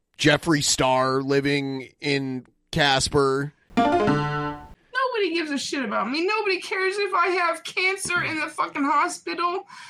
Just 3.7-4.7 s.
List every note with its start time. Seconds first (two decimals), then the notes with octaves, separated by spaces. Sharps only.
3.77 A#3
3.85 D4
3.92 F4
4.00 G#3
4.07 D3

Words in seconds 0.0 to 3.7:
Jeffree Star living in Casper.